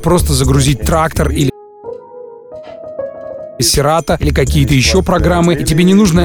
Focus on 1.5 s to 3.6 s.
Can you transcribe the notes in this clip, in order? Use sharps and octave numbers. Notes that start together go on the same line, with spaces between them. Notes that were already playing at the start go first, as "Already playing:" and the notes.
Already playing: G#4
A#4
B4
D#5
E5
D#5
C#5
E5
D#5
C#5
D#5